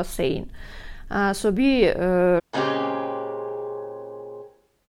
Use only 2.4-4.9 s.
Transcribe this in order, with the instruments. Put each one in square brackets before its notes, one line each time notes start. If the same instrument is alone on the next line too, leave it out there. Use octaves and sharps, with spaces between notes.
[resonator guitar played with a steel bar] A#2 C#3 G#3 C4 C#4 G4